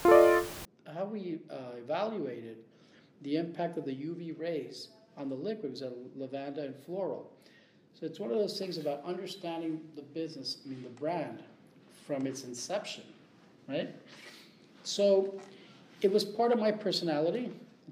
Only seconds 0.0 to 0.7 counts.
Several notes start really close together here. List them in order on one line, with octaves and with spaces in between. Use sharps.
F4 A4 D5 D#5